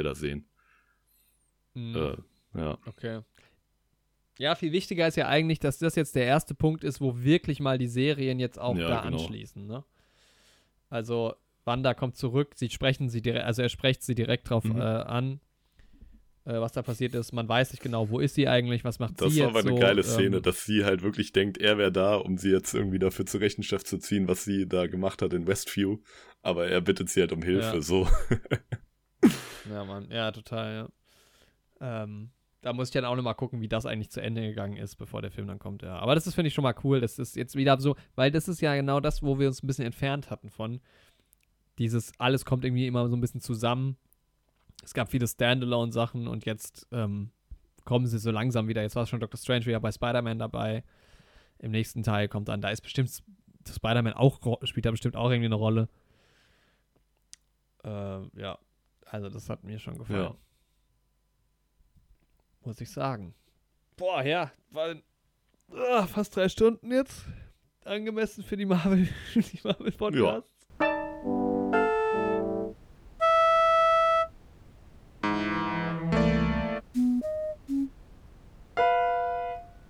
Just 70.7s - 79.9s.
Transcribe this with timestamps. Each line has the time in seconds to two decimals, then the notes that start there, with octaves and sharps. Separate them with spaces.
70.80 D#4 D5 A5
71.24 G2 B3
71.73 A4 F5
72.14 A2 G3 A3
73.21 E5
75.23 G#2 E3
76.12 C2 A3 A#3 D5
76.95 B3
77.22 D#5
77.68 C#4
78.77 B4 F5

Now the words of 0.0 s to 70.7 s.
da sehen. Mhm. Äh, ja, Okay. Ja, viel wichtiger ist ja eigentlich, dass das jetzt der erste Punkt ist, wo wirklich mal die Serien jetzt auch Ja, da genau. anschließen. Ne? Also Wanda kommt zurück, sie sprechen sie direkt, also er spricht sie direkt drauf Mhm. äh, an, äh, was da passiert ist. Man weiß nicht genau, wo ist sie eigentlich, was macht das sie war jetzt aber eine so, geile ähm, Szene, dass sie halt wirklich denkt, er wäre da, um sie jetzt irgendwie dafür zur Rechenschaft zu ziehen, was sie da gemacht hat in Westview. Aber er bittet sie halt um Hilfe, Ja. so. Ja, Mann, ja, total, ja. Ähm, da muss ich dann auch noch mal gucken, wie das eigentlich zu Ende gegangen ist, bevor der Film dann kommt, ja. Aber das ist, finde ich, schon mal cool. Das ist jetzt wieder so, weil das ist ja genau das, wo wir uns ein bisschen entfernt hatten von. Dieses, alles kommt irgendwie immer so ein bisschen zusammen. Es gab viele Standalone-Sachen und jetzt ähm, kommen sie so langsam wieder. Jetzt war schon Doctor Strange wieder bei Spider-Man dabei. Im nächsten Teil kommt dann, da ist bestimmt Spider-Man auch, spielt da bestimmt auch irgendwie eine Rolle. Äh, ja, also das hat mir schon gefallen. Ja. Muss ich sagen. Boah, ja, weil ah, fast drei Stunden jetzt. Angemessen für die Marvel, die Marvel Podcasts.